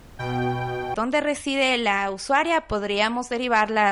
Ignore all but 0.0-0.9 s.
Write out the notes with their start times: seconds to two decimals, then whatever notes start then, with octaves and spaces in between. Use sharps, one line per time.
0.19 B2 G5